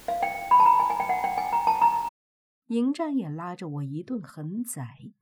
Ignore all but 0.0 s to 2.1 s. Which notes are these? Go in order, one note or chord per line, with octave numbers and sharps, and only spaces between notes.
F5
G5
B5
A5
A#5
G#5
G#5
G5
F#5
G5
G#5
A#5
A5
A#5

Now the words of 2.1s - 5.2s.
迎战也拉着我一顿狠宰，